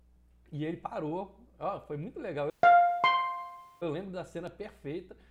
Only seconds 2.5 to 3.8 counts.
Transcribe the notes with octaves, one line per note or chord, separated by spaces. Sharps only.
F5
C6